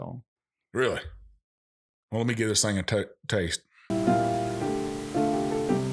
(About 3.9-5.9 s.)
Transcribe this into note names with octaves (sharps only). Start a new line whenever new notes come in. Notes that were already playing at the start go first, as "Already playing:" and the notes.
Already playing: A#2 G3 E4
A#2 G3 F4
D3 A3 G4
D3 A3 F4
G4
A4
C3 G3 G4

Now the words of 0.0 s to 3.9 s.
old. Really? Well, let me give this thing a taste.